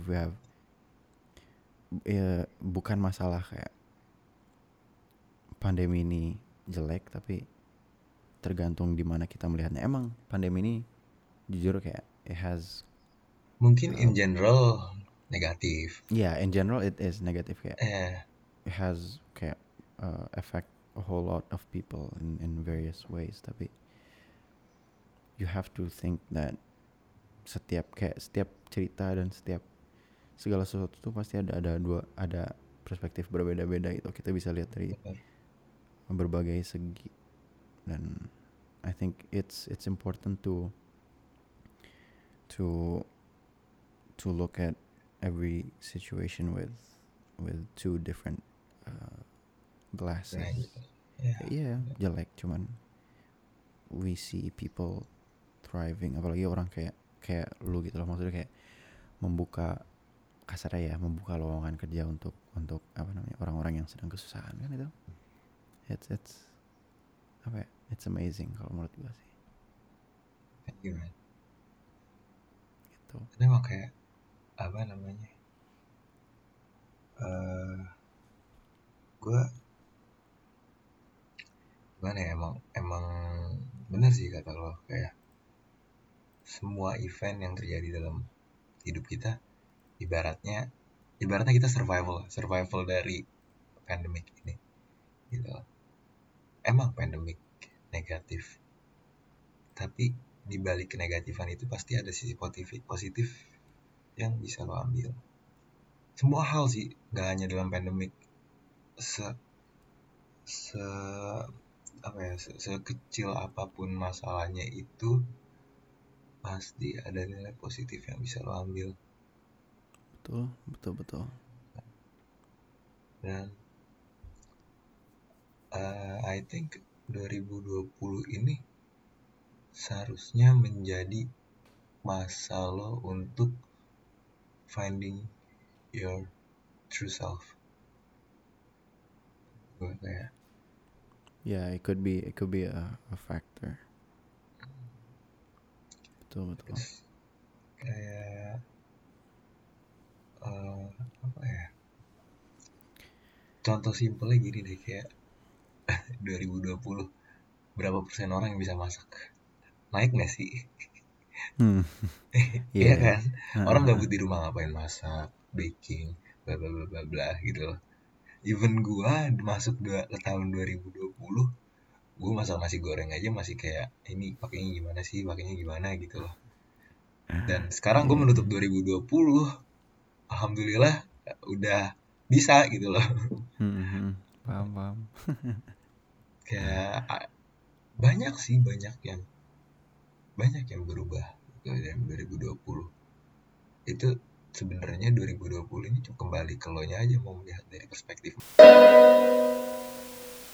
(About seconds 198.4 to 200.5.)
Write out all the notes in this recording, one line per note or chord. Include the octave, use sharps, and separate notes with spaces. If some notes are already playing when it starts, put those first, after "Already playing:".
B3 B4 C5 D#5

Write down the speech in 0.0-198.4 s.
we have ya bukan masalah kayak pandemi ini jelek tapi tergantung di mana kita melihatnya. Emang pandemi ini jujur kayak it has Mungkin in general negatif. yeah in general it is negative kayak. Eh, it has kayak uh, affect a whole lot of people in in various ways tapi you have to think that setiap kayak setiap cerita dan setiap segala sesuatu tuh pasti ada ada dua ada perspektif berbeda-beda gitu. Kita bisa lihat dari berbagai segi. Dan I think it's it's important to to to look at every situation with with two different uh, glasses. Ya, Iya jelek cuman we see people thriving. Apalagi orang kayak kayak lu gitu loh maksudnya kayak membuka kasarnya ya membuka lowongan kerja untuk untuk apa namanya orang-orang yang sedang kesusahan kan itu it's it's apa ya it's amazing kalau menurut gua sih thank you, man. gitu Itu emang kayak apa namanya? Eh, gue gimana ya emang emang bener sih kata lo kayak semua event yang terjadi dalam hidup kita ibaratnya ibaratnya kita survival survival dari pandemic ini gitu emang pandemic negatif tapi di balik kenegatifan itu pasti ada sisi positif positif yang bisa lo ambil. Semua hal sih nggak hanya dalam pandemic se se apa ya se- sekecil apa pun masalahnya itu pasti ada nilai positif yang bisa lo ambil. Betul betul betul. Dan eh, I think 2020 ini seharusnya menjadi masa lo untuk finding your true self. Gue kayak yeah it could be it could be a, a factor betul betul. Terus kayak eh, apa ya? Contoh simpelnya gini deh kayak 2020 berapa persen orang yang bisa masak? Naik nggak sih? Hmm. Iya Iya. kan? Orang gabut di rumah ngapain masak baking bla bla bla bla bla gitu loh. Even gua masuk dua, ke tahun 2020 gua masak nasi goreng aja masih kayak ini pakainya gimana sih? Pakainya gimana? gitu loh. Dan sekarang gue menutup 2020 alhamdulillah udah bisa gitu loh. Hmm, paham paham. Kayak banyak sih banyak yang banyak yang berubah gitu dari 2020 itu sebenarnya 2020 ini cuma kembali ke lo nya aja mau melihat dari perspektif